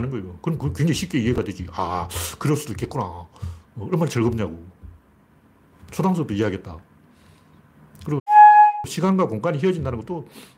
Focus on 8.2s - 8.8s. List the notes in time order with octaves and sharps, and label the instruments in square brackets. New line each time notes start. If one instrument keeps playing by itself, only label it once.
[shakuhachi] G#5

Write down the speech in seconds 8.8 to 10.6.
시간과 공간이 휘어진다는 것도